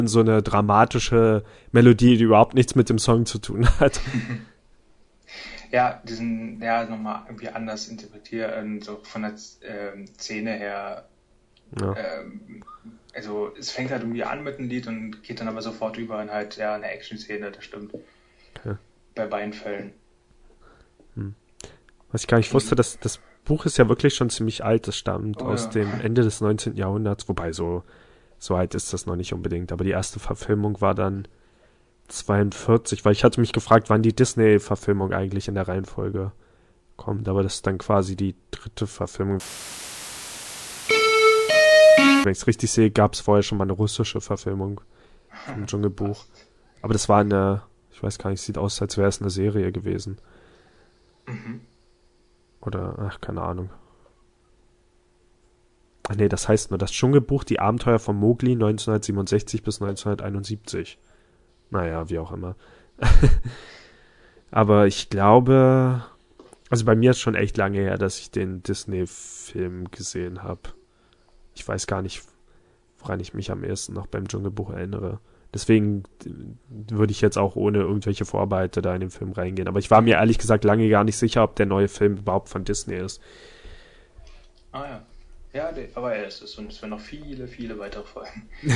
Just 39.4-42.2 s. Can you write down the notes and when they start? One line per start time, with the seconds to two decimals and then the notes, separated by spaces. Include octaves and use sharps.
40.91 A4
41.50 D#5
41.98 C#4